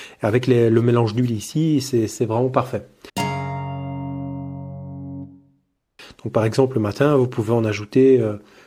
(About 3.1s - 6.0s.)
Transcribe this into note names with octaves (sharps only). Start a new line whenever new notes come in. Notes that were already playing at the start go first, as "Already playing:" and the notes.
F#2 C#3 F5 A#5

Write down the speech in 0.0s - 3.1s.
Avec le mélange d'huile ici, c'est vraiment parfait.